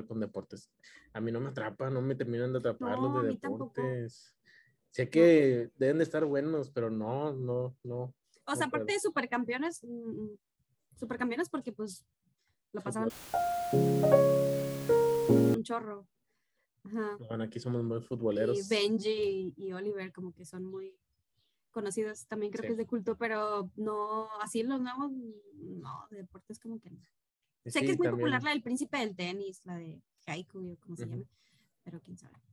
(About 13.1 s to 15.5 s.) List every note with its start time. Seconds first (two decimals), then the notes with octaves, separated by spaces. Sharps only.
13.34 F5
13.73 C#3 F3 G#3
14.03 D#5
14.12 C#5
14.89 A#4
15.29 A#2 G#3 C#4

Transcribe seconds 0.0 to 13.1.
ver con deportes. A mí no me atrapa, no me terminan de atrapar los de deportes. Sé que deben de estar buenos, pero no, no, no. O sea, aparte de supercampeones, mm, supercampeones porque pues lo pasaban